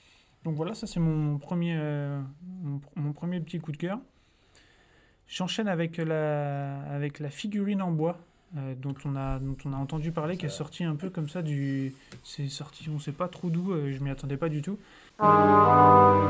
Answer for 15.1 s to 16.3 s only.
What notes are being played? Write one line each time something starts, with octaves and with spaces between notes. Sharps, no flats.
G2 D#3 G3 G#3 D4
B3